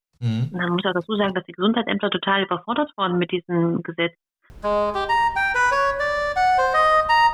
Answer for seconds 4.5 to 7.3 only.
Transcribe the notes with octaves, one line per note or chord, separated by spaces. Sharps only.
G#3
G4
A#5
G5
B4
C#5
D5
F#5
C5
D#5
A#5